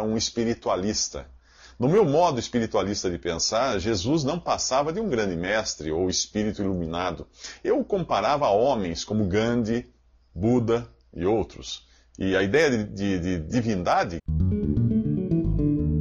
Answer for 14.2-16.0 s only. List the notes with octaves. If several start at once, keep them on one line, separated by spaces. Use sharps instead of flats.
D#2
F#2
G#3
D2
A#2
A3
D3
F#3
E3
G#1
D3
D#2